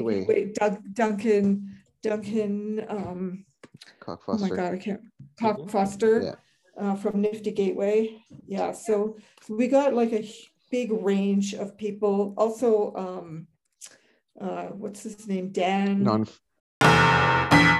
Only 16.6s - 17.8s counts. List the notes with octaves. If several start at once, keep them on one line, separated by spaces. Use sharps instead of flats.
F1 E2
A#1 E2 B6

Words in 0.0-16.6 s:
Gateway. Gateway, Dun- Duncan, Duncan, um, Cock oh my God, I can't, Cock. Foster. Yeah. uh, from Nifty Gateway. Yeah, so we got like a big range of people. Also, um, uh, what's his name? Dan Non